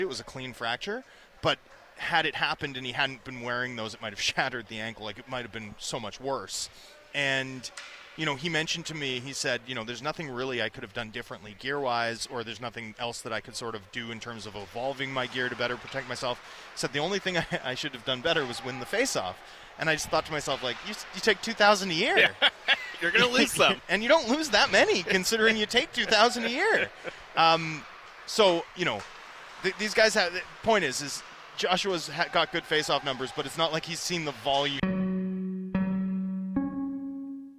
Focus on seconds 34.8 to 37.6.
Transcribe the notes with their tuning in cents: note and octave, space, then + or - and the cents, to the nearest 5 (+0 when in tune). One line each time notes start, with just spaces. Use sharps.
F#3 +20
F#3 +40
C#4 -20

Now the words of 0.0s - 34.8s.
It was a clean fracture. But had it happened and he hadn't been wearing those it might have shattered the ankle. Like it might have been so much worse. And you know, he mentioned to me, he said, you know, there's nothing really I could have done differently gear wise, or there's nothing else that I could sort of do in terms of evolving my gear to better protect myself. He said the only thing I, I should have done better was win the face off. And I just thought to myself, like, you, you take 2,000 a year. You're going to lose some. and you don't lose that many considering you take 2,000 a year. Um, so, you know, th- these guys have, the point is, is Joshua's ha- got good face-off numbers, but it's not like he's seen the volume.